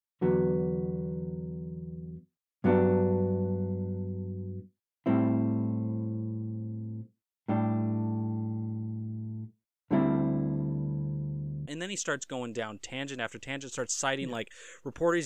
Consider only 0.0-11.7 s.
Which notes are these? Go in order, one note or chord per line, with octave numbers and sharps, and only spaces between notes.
E2 D3 F#3 B3 F#4
G2 F#3 B3 D4
A2 G3 C4 E4
A2 G3 D4 G4
D2 D3 G3 C4 E4